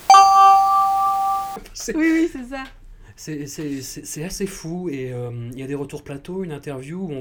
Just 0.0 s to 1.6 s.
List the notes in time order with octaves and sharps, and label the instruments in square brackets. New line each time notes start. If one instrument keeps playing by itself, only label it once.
[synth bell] G5 D6